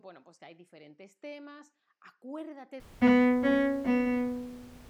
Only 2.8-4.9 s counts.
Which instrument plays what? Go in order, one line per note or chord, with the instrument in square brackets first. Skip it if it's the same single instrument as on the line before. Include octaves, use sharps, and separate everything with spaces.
[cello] B3
C#4
B3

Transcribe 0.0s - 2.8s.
bueno, pues hay diferentes temas. Acuérdate